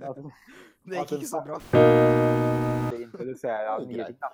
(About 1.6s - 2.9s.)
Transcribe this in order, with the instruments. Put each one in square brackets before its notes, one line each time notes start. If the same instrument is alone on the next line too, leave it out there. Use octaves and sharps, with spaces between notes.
[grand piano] B2 A#3 D#4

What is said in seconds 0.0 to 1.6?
Det gikk ikke så bra.